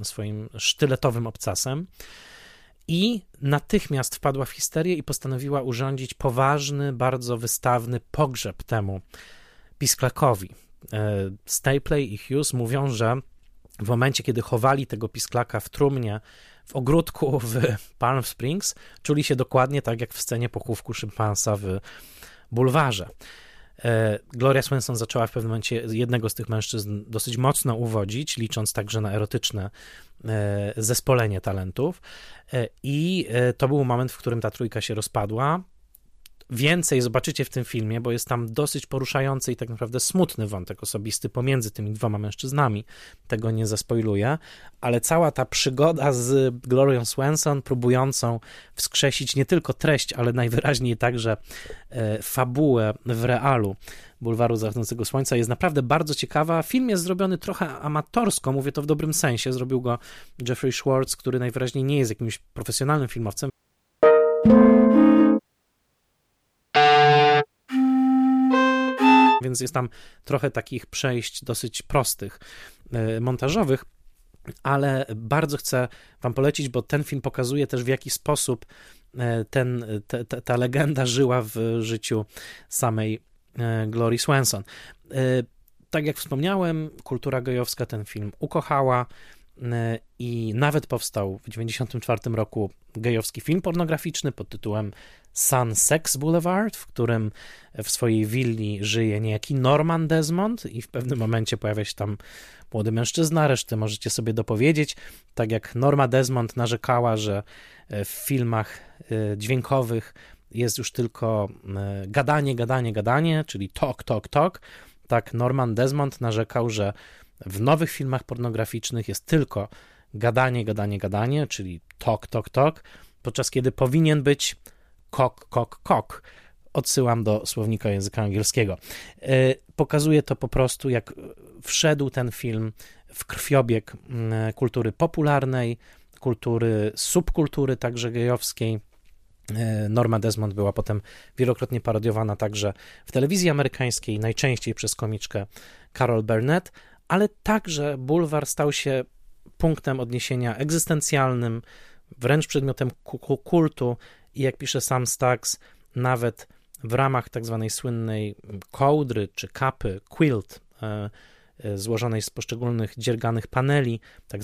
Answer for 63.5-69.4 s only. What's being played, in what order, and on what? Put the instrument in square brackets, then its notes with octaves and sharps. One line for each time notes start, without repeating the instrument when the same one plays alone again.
[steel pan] A#4 D#5
[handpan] A3 C5 [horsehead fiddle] B3
[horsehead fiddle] C#4 D#4
[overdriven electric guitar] A4 F#5
[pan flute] C4
[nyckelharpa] C5
[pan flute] C4 [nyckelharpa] G#4 A5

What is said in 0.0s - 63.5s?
swoim sztyletowym obcasem i natychmiast wpadła w histerię i postanowiła urządzić poważny, bardzo wystawny pogrzeb temu pisklakowi. E, Stapley i Hughes mówią, że w momencie, kiedy chowali tego pisklaka w trumnie w ogródku w Palm Springs, czuli się dokładnie tak jak w scenie pochówku szympansa w bulwarze. E, Gloria Swenson zaczęła w pewnym momencie jednego z tych mężczyzn dosyć mocno uwodzić, licząc także na erotyczne e, zespolenie talentów. E, I to był moment, w którym ta trójka się rozpadła. Więcej zobaczycie w tym filmie, bo jest tam dosyć poruszający i tak naprawdę smutny wątek osobisty pomiędzy tymi dwoma mężczyznami. Tego nie zaspoiluję, ale cała ta przygoda z Glorią Swenson, próbującą wskrzesić nie tylko treść, ale najwyraźniej także e, fabułę w realu Bulwaru Zachodzącego Słońca jest naprawdę bardzo ciekawa. Film jest zrobiony trochę amatorsko, mówię to w dobrym sensie. Zrobił go Jeffrey Schwartz, który najwyraźniej nie jest jakimś profesjonalnym filmowcem,